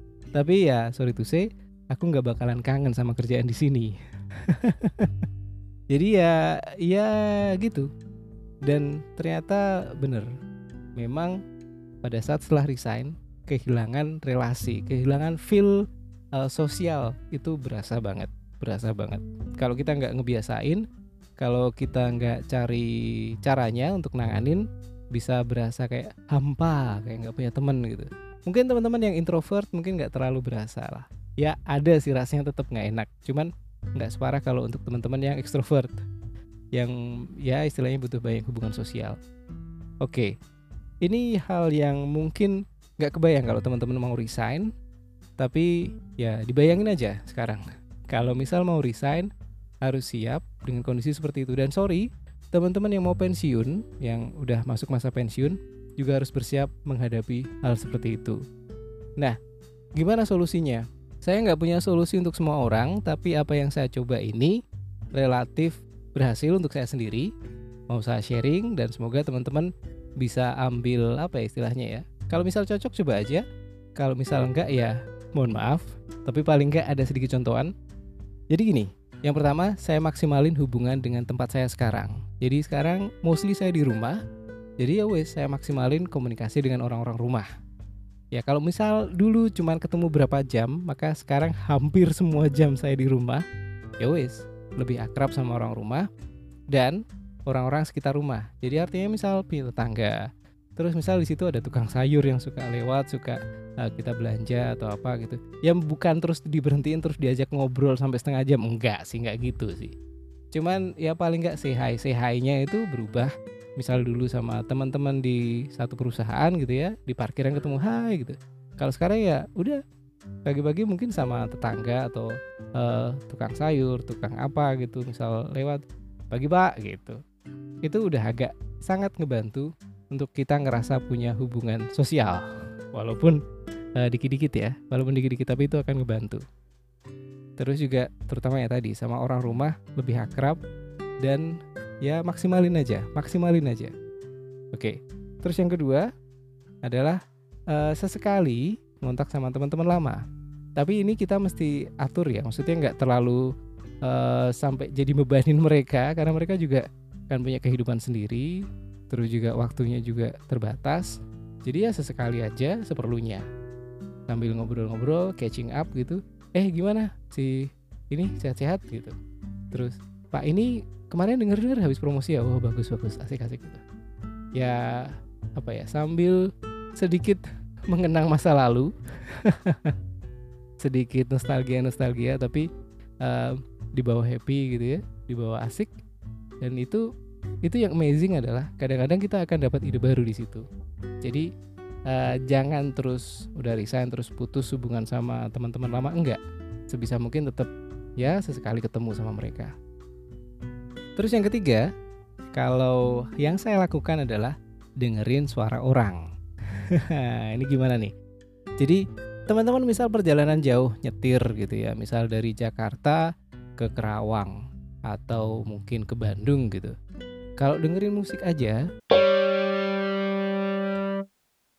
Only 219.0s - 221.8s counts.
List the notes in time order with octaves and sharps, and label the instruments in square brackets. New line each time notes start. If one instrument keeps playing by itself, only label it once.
[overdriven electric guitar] G3 [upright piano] C#5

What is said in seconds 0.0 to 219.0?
Tapi ya sorry to say aku nggak bakalan kangen sama kerjaan di sini. Jadi ya ya gitu. Dan ternyata bener. Memang pada saat setelah resign kehilangan relasi kehilangan feel uh, sosial itu berasa banget berasa banget. Kalau kita nggak ngebiasain kalau kita nggak cari caranya untuk nanganin bisa berasa kayak hampa kayak nggak punya temen gitu mungkin teman-teman yang introvert mungkin nggak terlalu berasa lah ya ada sih rasanya tetap nggak enak cuman nggak separah kalau untuk teman-teman yang ekstrovert yang ya istilahnya butuh banyak hubungan sosial. Oke, ini hal yang mungkin nggak kebayang kalau teman-teman mau resign, tapi ya dibayangin aja sekarang. Kalau misal mau resign harus siap dengan kondisi seperti itu dan sorry teman-teman yang mau pensiun yang udah masuk masa pensiun juga harus bersiap menghadapi hal seperti itu. Nah, gimana solusinya? Saya nggak punya solusi untuk semua orang, tapi apa yang saya coba ini relatif berhasil untuk saya sendiri. Mau saya sharing dan semoga teman-teman bisa ambil apa ya istilahnya ya. Kalau misal cocok coba aja. Kalau misal enggak ya mohon maaf, tapi paling enggak ada sedikit contohan. Jadi gini, yang pertama saya maksimalin hubungan dengan tempat saya sekarang. Jadi sekarang mostly saya di rumah. Jadi ya wes saya maksimalin komunikasi dengan orang-orang rumah Ya kalau misal dulu cuma ketemu berapa jam, maka sekarang hampir semua jam saya di rumah. Ya wis, lebih akrab sama orang rumah dan orang-orang sekitar rumah. Jadi artinya misal tetangga. Terus misal di situ ada tukang sayur yang suka lewat, suka uh, kita belanja atau apa gitu. Yang bukan terus diberhentiin terus diajak ngobrol sampai setengah jam. Enggak sih, enggak gitu sih. Cuman ya paling enggak say hi, say hi-nya itu berubah misal dulu sama teman-teman di satu perusahaan gitu ya di parkiran ketemu hai gitu kalau sekarang ya udah pagi-pagi mungkin sama tetangga atau uh, tukang sayur tukang apa gitu misal lewat pagi pak gitu itu udah agak sangat ngebantu untuk kita ngerasa punya hubungan sosial. Walaupun uh, dikit-dikit ya walaupun dikit-dikit tapi itu akan ngebantu. Terus juga terutama ya tadi sama orang rumah lebih akrab dan ya maksimalin aja maksimalin aja. Oke terus yang kedua adalah uh, sesekali ngontak sama teman-teman lama. Tapi ini kita mesti atur ya maksudnya nggak terlalu uh, sampai jadi bebanin mereka karena mereka juga kan punya kehidupan sendiri terus juga waktunya juga terbatas. Jadi ya sesekali aja seperlunya. Sambil ngobrol-ngobrol catching up gitu. Eh gimana? Si ini sehat-sehat gitu. Terus pak ini kemarin denger dengar habis promosi ya? Wah bagus bagus. Asik asik gitu. Ya apa ya sambil sedikit mengenang masa lalu. Sedikit nostalgia nostalgia tapi uh, di bawah happy gitu ya di bawah asik. Dan itu itu yang amazing adalah kadang-kadang kita akan dapat ide baru di situ jadi uh, jangan terus udah resign terus putus hubungan sama teman-teman lama enggak sebisa mungkin tetap ya sesekali ketemu sama mereka Terus yang ketiga, kalau yang saya lakukan adalah dengerin suara orang. ini gimana nih? Jadi teman-teman misal perjalanan jauh nyetir gitu ya, misal dari Jakarta ke Kerawang atau mungkin ke Bandung gitu. Kalau dengerin musik aja